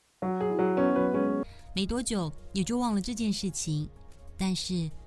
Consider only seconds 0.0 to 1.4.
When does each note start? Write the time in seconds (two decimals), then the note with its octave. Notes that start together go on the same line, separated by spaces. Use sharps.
0.22 F#3 F#4
0.41 G#4
0.50 E4
0.59 F#3
0.77 B3 C#4
0.96 F#3 B4
1.14 G#3 C#4